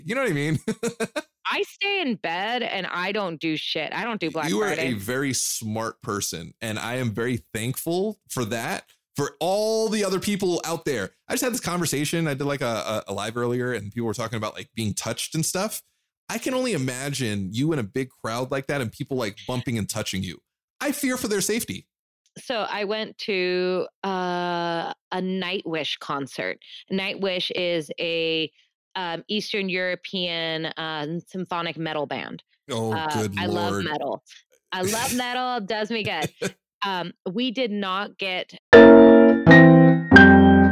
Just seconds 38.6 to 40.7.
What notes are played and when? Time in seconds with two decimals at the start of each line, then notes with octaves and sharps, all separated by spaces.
38.73 A#3 C#4 E4 A#4 A6
39.46 E3 C4 A#6
40.11 F2 G3 G6